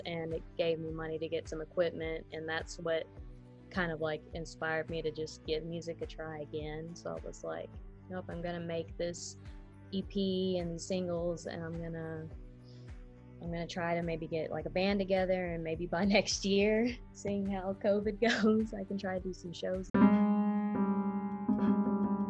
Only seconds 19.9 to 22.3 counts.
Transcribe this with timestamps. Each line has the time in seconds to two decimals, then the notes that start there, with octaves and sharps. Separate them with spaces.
19.94 G3
20.01 G#3
20.75 G3
21.48 G#3
21.58 G3
21.67 G#3
21.86 G3
22.04 G3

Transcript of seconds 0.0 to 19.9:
and it gave me money to get some equipment, and that's what kind of like inspired me to just give music a try again. So I was like, nope, I'm gonna make this EP and these singles, and I'm gonna. I'm gonna try to maybe get like a band together, and maybe by next year, seeing how COVID goes, I can try to do some shows